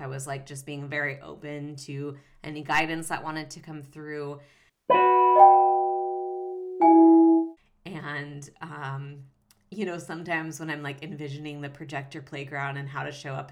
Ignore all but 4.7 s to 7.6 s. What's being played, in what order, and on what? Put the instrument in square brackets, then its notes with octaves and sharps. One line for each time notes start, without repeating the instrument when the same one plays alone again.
[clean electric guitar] F#4 B4
[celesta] D#5 G5
[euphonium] E4 [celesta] G#5